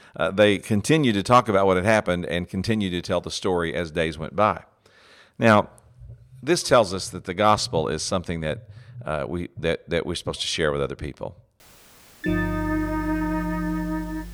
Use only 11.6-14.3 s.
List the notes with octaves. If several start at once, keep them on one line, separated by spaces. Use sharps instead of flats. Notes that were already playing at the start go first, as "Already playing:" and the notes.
G1 F3 D#4 A6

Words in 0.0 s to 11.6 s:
uh, they continued to talk about what had happened and continued to tell the story as days went by. Now, this tells us that the gospel is something that, uh, we, that, that we're supposed to share with other people.